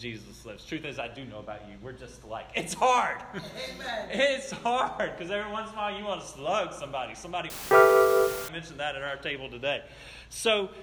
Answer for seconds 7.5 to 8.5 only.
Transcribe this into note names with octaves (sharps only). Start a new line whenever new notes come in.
G4 A4 B4 E5 D6 F6